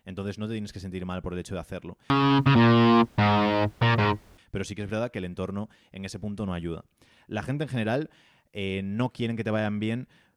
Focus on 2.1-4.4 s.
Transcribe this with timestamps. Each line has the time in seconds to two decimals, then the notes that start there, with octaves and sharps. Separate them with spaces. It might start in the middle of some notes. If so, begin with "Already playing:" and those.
Already playing: C#3
2.46 C#3
2.56 A#2
3.18 G#2
3.82 A#2
3.98 G#2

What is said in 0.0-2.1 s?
Entonces no te tienes que sentir mal por el hecho de hacerlo.